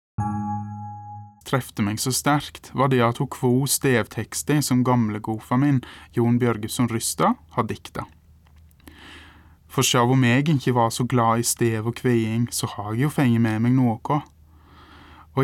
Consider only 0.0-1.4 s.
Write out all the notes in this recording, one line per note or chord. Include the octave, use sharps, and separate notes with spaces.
G#2 G#5